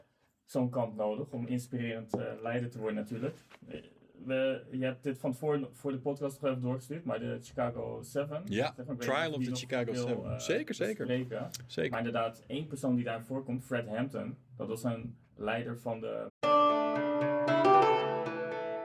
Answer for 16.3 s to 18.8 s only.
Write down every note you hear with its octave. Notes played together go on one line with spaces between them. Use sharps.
D3 D4
A3
C#3
C#3
C#3 E4
G4
E3
A4
A3
E3
A3